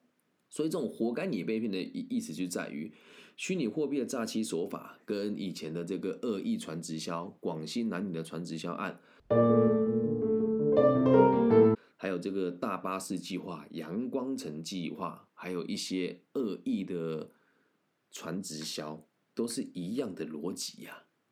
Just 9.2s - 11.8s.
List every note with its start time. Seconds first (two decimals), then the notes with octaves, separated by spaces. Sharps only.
9.30 A#2 D5
9.49 A3
9.67 A3
9.86 A#2
10.04 D3
10.22 A3
10.40 A3
10.59 D3
10.72 C5
10.77 C3 D5
10.95 C3
11.06 C5
11.14 G3 A#4
11.32 A#3
11.50 A2 A4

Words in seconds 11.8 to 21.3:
还有这个大巴士计划、阳光城计划，还有一些恶意的传直销，都是一样的逻辑呀。